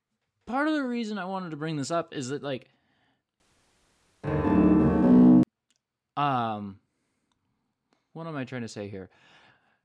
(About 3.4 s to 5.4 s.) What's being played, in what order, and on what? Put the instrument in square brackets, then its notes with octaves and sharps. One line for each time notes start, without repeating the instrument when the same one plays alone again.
[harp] G1 D#2
[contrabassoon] D1 [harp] A5
[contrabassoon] D#2 [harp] C#3 F#3
[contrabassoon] B1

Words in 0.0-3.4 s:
part of the reason I wanted to bring this up is that like